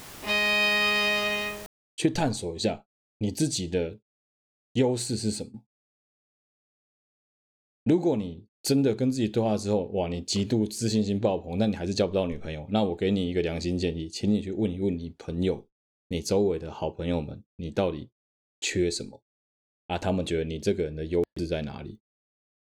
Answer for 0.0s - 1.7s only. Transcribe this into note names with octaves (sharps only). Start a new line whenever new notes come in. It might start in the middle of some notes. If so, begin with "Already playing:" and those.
G#3 D#5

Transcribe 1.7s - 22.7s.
去探索一下。你自己的优势是什么？如果你真的跟自己对话之后，哇，你极度自信心爆棚，但你还是交不到女朋友，那我给你一个良心建议，请你去问一问你朋友，你周围的好朋友们，你到底缺什么？啊，他们觉得你这个人的优势在哪里？